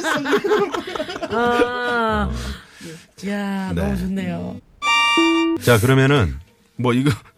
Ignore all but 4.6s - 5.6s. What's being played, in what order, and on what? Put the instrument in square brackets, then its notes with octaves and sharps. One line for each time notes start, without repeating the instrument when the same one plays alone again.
[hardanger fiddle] A#5 D6
[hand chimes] E4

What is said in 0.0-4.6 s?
아. 야, 네. 너무 좋네요.